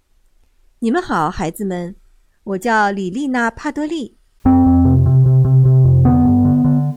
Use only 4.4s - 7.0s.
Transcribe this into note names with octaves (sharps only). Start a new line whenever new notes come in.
F2 C4
F2
C3
C3
C3
C3
C3
F2
D3 B3
G2
D3
D3